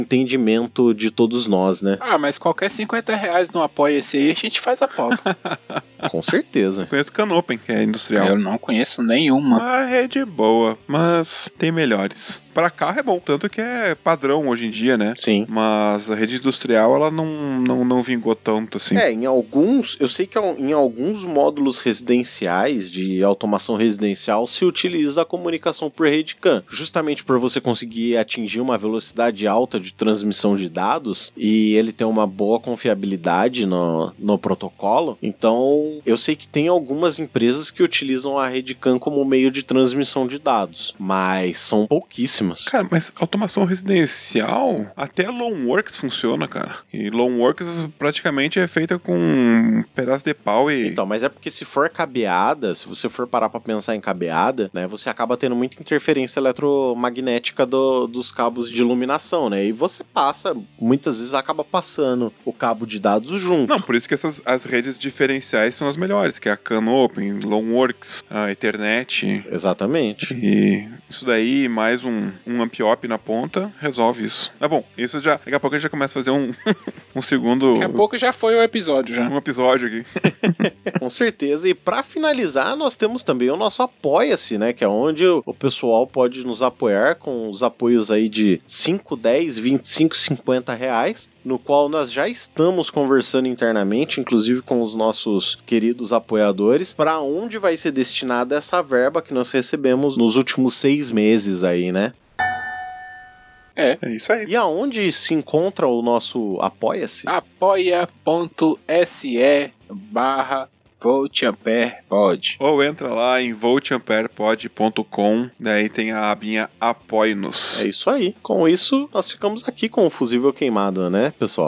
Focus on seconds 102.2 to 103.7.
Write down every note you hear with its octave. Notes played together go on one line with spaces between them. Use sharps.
F#5 A6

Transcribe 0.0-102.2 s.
entendimento de todos nós, né? Ah, mas qualquer 50 reais no apoio esse aí, a gente faz a pauta. Com certeza. Eu conheço Canopen, que é industrial. Eu não conheço nenhuma. A rede é boa, mas tem melhores. Para carro é bom, tanto que é padrão hoje em dia, né? Sim. Mas a rede industrial, ela não, não, não vingou tanto assim. É, em alguns, eu sei que em alguns módulos residenciais de automação residencial se utiliza a comunicação por rede CAN, justamente por você conseguir atingir uma velocidade alta de transmissão de dados e ele tem uma boa confiabilidade no, no protocolo. Então, eu sei que tem algumas empresas que utilizam a rede CAN como meio de transmissão de dados, mas são pouquíssimas. Cara, mas automação residencial, até Loanworks funciona, cara. E Loanworks praticamente é feita com um pedaço de pau e. Então, mas é porque se for cabeada, se você for parar pra pensar em cabeada, né, você acaba tendo muita interferência eletromagnética do, dos cabos de iluminação, né? E você passa, muitas vezes acaba passando o cabo de dados junto. Não, por isso que essas as redes diferenciais são as melhores, que é a Canopen, Loanworks, a Ethernet. Exatamente. E isso daí, mais um, um amp-op na ponta, resolve isso. Mas bom, isso já. Daqui a pouco a gente já começa a fazer um, um segundo. Daqui a pouco já foi o episódio já. Um episódio aqui. Com certeza. E para finalizar, nós temos também o nosso Apoia-se, né? Que é onde o pessoal pode nos apoiar com os apoios aí de 5, 10, 25, 50 reais. No qual nós já estamos conversando internamente, inclusive com os nossos queridos apoiadores, para onde vai ser destinada essa verba que nós recebemos nos últimos seis meses aí, né?